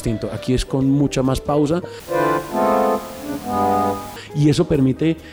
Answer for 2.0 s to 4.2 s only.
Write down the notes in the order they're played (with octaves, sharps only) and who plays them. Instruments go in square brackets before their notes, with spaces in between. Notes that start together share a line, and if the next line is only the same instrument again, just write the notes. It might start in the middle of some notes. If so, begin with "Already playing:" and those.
[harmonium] D3 E3 F4 B4 C5 D5
G#3 A3 B3 C4 F4 A4
D#2 C#3 D4
G2 G#3 B3